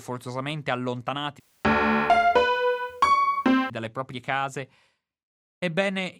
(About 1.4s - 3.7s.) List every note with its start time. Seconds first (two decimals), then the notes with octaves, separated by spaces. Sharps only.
1.65 D2
2.10 F5
2.35 B4
3.02 C#6
3.46 C4